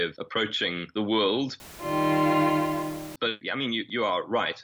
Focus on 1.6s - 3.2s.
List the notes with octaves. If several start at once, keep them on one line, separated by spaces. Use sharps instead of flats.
D#3 G3 F4